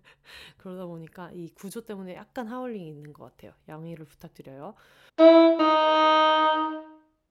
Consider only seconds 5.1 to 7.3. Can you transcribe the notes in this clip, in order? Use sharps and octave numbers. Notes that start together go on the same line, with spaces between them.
E4
D#4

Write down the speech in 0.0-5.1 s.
그러다 보니까 이 구조 때문에 약간 하울링이 있는 것 같아요. 양해를 부탁드려요.